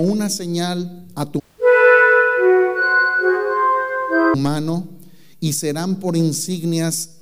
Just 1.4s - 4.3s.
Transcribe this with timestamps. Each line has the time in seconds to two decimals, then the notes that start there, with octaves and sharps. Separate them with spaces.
1.59 A4 B4
2.36 F#4
2.75 C5 F#6
3.20 F#4 G#4 C5
3.41 C5
4.08 E4 G#4 C5 G6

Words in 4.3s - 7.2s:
mano y serán por insignias